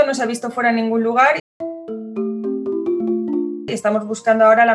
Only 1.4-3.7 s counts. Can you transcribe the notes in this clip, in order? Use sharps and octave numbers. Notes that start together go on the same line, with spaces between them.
E4 E5
A3 A4
A3 G4
C4 G4
G4
E4
F4
A3
F4
D4
F4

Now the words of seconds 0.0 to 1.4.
no se ha visto fuera en ningún lugar